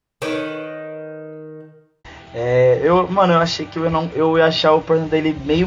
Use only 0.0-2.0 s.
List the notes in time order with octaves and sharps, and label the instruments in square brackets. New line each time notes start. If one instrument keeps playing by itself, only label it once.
[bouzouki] D#3 [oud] B4 C#5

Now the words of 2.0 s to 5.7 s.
É, eu, mano, eu achei que eu não, eu ia achar o personagem dele meio